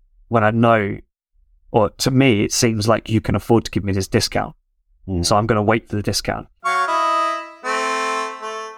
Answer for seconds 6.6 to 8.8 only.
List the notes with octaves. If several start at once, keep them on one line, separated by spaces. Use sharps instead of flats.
F#3 F5 C#6
E4 D#5
A3 C4
A3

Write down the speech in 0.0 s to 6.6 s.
when I know, or to me, it seems like you can afford to give me this discount. Mm. So I'm going to wait for the discount.